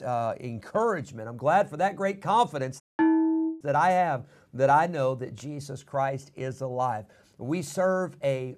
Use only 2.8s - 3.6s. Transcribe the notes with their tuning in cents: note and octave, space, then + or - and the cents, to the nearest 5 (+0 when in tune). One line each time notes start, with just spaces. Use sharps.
E4 -45